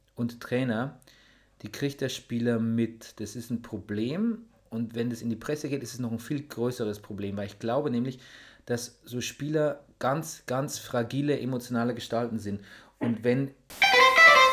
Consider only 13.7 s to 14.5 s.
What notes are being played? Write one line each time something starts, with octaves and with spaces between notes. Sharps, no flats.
G5
B4
C5
E5
D5
C5